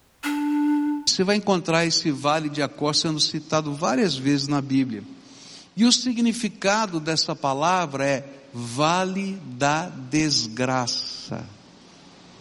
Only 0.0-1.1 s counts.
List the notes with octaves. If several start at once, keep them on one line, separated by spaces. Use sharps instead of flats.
D4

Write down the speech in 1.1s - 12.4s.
você vai encontrar esse vale de Acor sendo citado várias vezes na Bíblia. E o significado dessa palavra é vale da desgraça.